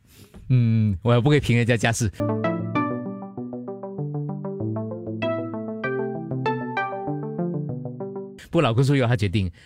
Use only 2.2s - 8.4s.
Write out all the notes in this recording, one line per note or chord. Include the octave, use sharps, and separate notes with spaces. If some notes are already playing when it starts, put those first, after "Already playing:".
Already playing: A2 G3 D4 D5
A3
F3 E4 E5
A2
B2 D4 D5
B2
G3
G3
B2
B2
G3
G3
D3
D3
G3
G3
A2
A3
F3
A2
B2 E4 E5
B2
A3
A3
C3 G4 G5
A3
E3
C3
B2 A4 A5
B2
G3 G4 G5
G3
D3
A3
F3
D3
B2
B2
G3
G3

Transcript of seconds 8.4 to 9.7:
不过老公说由他决定。